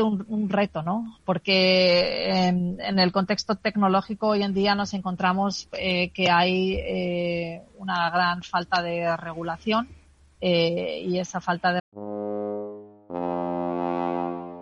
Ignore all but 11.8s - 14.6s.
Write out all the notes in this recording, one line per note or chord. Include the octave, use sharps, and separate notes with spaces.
G#2
F2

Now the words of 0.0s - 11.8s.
un, reto, ¿no? Porque en, el contexto tecnológico hoy en día nos encontramos que hay una gran falta de regulación eh, y esa falta de